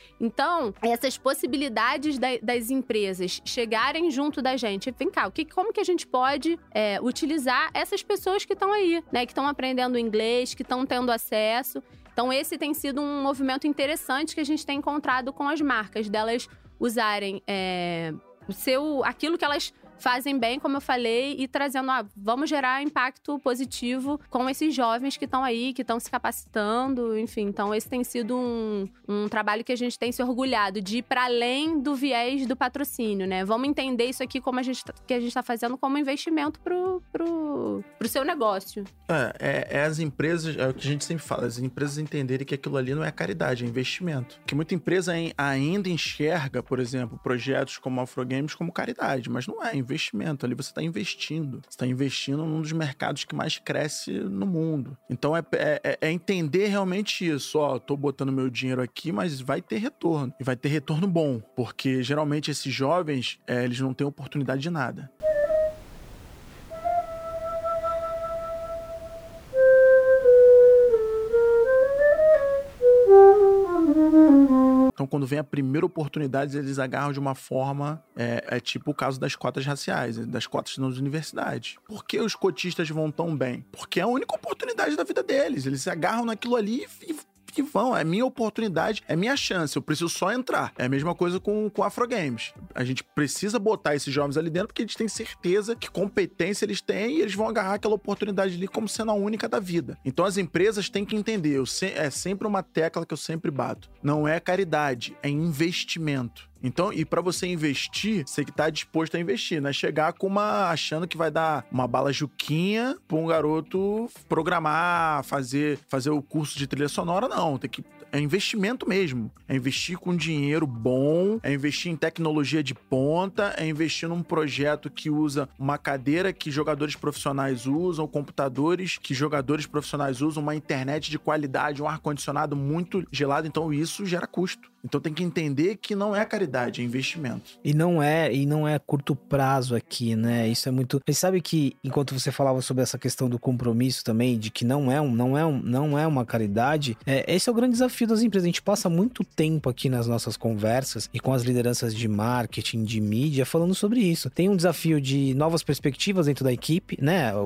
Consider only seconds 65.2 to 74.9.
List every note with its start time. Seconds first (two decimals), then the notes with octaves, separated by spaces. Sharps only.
65.22 D#5
65.32 D5
65.44 E5
65.49 D#5
66.72 E5
66.85 F5
66.98 E5
69.53 C5
70.19 C5
70.23 B4
70.88 A#4
70.94 A4
71.29 A#4
71.64 C5
71.82 C#5
71.95 C#5
71.99 D5
72.12 E5
72.16 D#5
72.34 C#5
72.81 B4
73.05 G4
73.32 G#4
73.40 G4
73.64 F4
73.75 E4
73.85 D4
73.93 D#4
74.10 D#4
74.28 C#4
74.46 C4